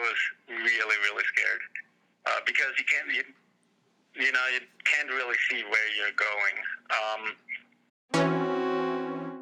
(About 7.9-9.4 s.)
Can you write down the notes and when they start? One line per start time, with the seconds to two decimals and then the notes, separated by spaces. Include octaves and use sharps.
8.14 E3 C4 C#4 F#4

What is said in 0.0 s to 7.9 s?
was really really scared uh, because you can't you, you know you can't really see where you're going. Um,